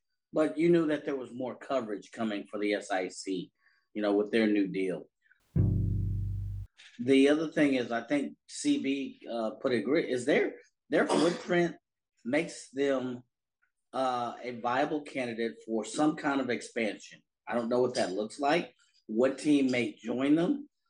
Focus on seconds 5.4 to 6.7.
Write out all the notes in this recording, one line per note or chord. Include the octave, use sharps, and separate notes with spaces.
G1 G2 B2 E3